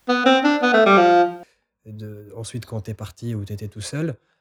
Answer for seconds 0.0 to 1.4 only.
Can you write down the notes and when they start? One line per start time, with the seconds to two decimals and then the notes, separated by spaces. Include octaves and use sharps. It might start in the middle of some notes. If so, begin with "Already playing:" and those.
0.08 B3
0.26 C4
0.44 D4
0.62 B3
0.73 A3
0.86 G3
0.97 F3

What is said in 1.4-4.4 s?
de ensuite quand t'es parti ou t'étais tout seul.